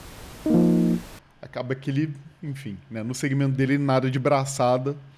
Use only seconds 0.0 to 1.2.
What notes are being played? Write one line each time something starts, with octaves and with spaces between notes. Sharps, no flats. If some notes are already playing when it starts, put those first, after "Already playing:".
F3 A#3 D#4